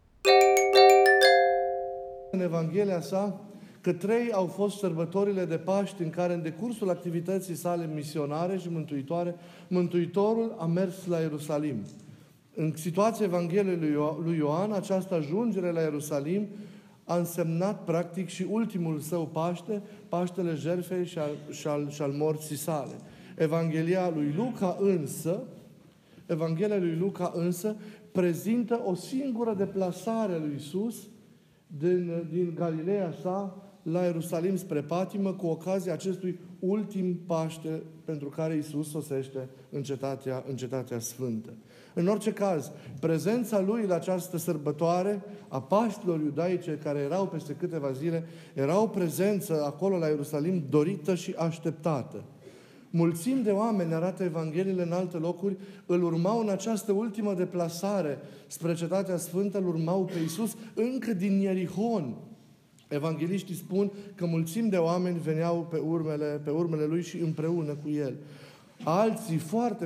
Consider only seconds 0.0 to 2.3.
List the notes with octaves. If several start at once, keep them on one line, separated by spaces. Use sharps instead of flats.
G4 C5 D#5 F#5 D#7
D7
C#7
G4 C5 D#5 F#5
D7
A6
C5 F5 G#6